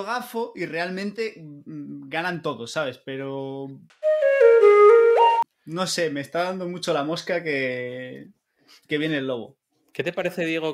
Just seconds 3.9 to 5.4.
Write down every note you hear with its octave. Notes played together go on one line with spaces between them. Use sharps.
D#5
C#5
A#4
G#4
A#4
A#5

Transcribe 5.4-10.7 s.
no sé, me está dando mucho la mosca que, que viene el lobo. ¿Qué te parece, Diego,